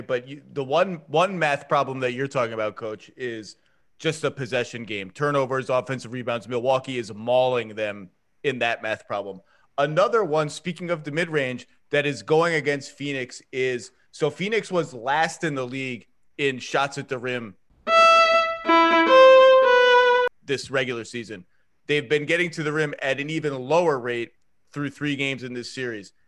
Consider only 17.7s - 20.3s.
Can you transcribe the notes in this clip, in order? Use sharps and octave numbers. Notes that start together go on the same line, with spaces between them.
E5
E4
C5
B4